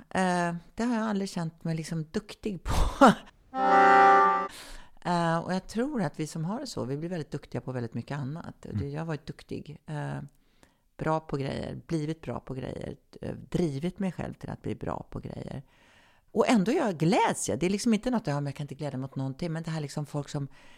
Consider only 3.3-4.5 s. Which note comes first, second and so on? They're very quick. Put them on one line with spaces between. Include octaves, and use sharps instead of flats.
C4 G3 D4 F#3 G4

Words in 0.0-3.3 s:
Eh, det har jag aldrig känt mig liksom duktig på.